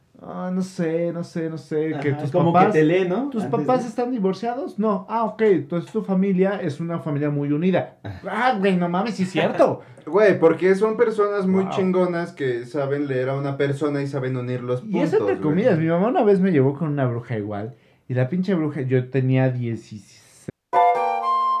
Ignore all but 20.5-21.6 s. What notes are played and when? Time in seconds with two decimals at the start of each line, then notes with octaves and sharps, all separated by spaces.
20.73 B4 D5 F5 A5
20.95 A#3 G5
21.22 C6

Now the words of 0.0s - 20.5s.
ah, no sé, no sé, no sé, que tus como papás... que te lee, ¿no? ¿Tus Antes papás de- están divorciados? No. Ah, ok. Entonces tu familia es una familia muy unida. Ah, güey, no mames, sí es cierto. Güey, porque son personas muy Wow. chingonas que saben leer a una persona y saben unir los puntos. y eso entre güey. comillas. Mi mamá una vez me llevó con una bruja igual. Y la pinche bruja, yo tenía